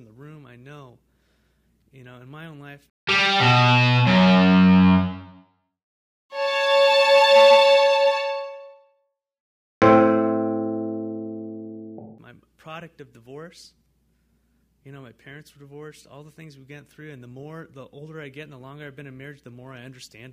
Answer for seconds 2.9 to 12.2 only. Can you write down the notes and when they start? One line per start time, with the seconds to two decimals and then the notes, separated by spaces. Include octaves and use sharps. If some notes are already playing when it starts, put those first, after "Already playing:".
3.09 G3
3.41 B2
4.07 F#2
6.35 C#5 A5
9.82 A2 C4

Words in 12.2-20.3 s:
my product of divorce, you know, my parents were divorced, all the things we went through. And the more, the older I get and the longer I've been in marriage, the more I understand